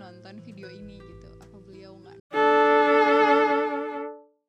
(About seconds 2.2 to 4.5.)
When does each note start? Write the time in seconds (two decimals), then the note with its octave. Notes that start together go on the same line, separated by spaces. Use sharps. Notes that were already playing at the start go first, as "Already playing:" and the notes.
2.35 D4 A4